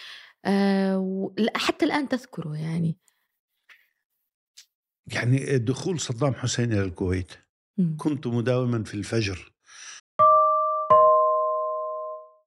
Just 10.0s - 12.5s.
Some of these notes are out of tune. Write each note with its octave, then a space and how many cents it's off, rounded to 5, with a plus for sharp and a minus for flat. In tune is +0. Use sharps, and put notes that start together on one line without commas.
D#5 +0 D6 +0
B4 -20 D#5 +0 C6 +0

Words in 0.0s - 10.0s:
آه، حتى الآن تذكره يعني يعني دخول صدام حسين إلى الكويت مم. كنت مداوما في الفجر